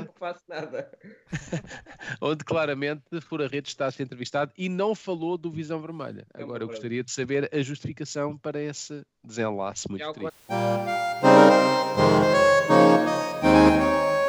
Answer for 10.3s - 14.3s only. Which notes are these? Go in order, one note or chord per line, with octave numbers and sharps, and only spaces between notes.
A#2 G3 A#3 G5
F5
C#3 G3 C4 D#4 C5
A#4
C5
F2 C3 D#3 G#3 C5
C5
C#5
C#3 F3 A#3 D#4 C#5
D#5
D#2 D#3 G#3 C4 D#4 G5
G#5
G5
C#5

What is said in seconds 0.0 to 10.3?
sempre faço nada. Onde claramente Fura Redes está a ser entrevistado e não falou do Visão Vermelha. É um Agora eu problema. gostaria de saber a justificação para esse desenlace muito Já ao triste.